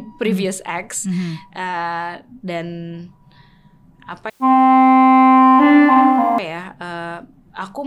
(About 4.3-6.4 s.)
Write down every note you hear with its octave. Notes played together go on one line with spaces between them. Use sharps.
C4
D4
C4
A#3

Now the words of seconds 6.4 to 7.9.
ya uh, aku